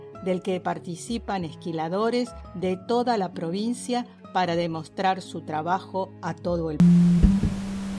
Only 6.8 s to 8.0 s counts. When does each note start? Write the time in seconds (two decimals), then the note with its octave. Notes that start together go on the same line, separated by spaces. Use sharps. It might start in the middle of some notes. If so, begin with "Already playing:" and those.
Already playing: F3
7.23 G3
7.43 G3